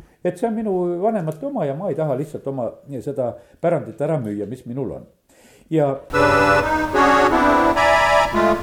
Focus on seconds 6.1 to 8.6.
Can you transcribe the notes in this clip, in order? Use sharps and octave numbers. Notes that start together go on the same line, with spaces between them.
G2 C#3 D4 B4 E6
D#4
C#4 D4 F#4 G#4 C#5
B3 C4 D4 E4
D5 E5 G#5 A#5 B5
G#3 A3 F4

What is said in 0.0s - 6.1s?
et see on minu vanemate oma ja ma ei taha lihtsalt oma seda pärandit ära müüa, mis minul on. ja